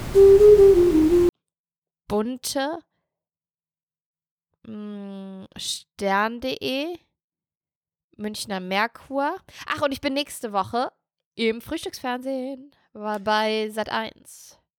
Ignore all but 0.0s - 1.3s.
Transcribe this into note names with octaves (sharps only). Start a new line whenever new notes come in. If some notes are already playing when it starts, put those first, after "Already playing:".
G4
G#4
G4
F4
D#4
F4